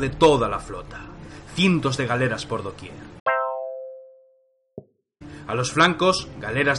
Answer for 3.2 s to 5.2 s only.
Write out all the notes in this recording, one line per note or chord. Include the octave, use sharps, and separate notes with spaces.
C5 E5 G5 A#5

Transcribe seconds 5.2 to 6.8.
A los flancos, galeras